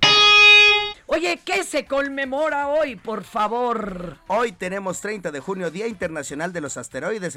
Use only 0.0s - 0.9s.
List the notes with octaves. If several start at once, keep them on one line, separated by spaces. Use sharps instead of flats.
G#4